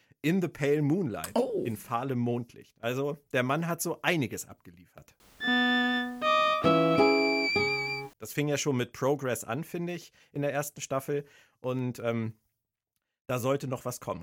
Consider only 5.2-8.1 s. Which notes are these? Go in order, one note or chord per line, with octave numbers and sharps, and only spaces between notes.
B3 A6
D#5 D6
E3 C#4 F4 E5
C#4 E4 G#4 D7
C#3 G#4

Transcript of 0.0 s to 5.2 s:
In the Pale Moonlight, oh. in fahlem Mondlicht. Also der Mann hat so einiges abgeliefert.